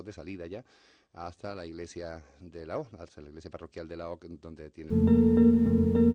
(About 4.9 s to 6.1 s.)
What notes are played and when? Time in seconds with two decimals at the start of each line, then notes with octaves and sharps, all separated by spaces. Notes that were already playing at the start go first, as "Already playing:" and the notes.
Already playing: F2 C#3 F3 A3 A#3 A4
5.07 A#3 A#4
5.37 A#3 A#4
5.66 F2 C#3 F3 A#3
5.95 A#3 A#4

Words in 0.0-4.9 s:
de salida ya hasta la iglesia de la O, hasta la iglesia parroquial de la O, donde tiene